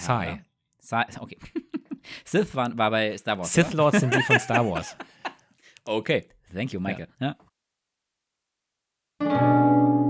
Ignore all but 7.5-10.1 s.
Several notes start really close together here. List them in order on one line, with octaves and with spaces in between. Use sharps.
D4 G#3 C#4 B2